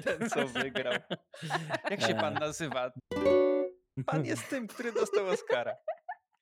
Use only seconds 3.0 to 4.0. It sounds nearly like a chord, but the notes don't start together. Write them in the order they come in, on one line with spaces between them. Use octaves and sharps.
B4 D4 G4 C#5 F#4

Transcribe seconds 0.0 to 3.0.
I ten, co wygrał. Jak się pan nazywa?